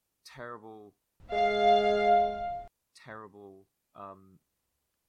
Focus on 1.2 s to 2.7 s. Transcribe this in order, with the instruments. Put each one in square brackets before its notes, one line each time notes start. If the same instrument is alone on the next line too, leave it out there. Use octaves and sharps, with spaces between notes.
[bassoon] G#3 [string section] F5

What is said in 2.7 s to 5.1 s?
terrible. Um,